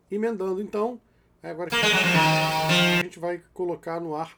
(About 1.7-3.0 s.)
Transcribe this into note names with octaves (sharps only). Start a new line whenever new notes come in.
A#3
G#3
F#3
F3
D#3
F3